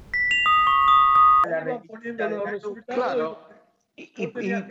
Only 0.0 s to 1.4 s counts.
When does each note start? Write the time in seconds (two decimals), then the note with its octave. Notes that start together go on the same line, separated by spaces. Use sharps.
0.14 B6
0.31 F7
0.46 D#6
0.67 C#6
0.88 D#6
1.15 D#6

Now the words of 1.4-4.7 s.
la revista los resultados y,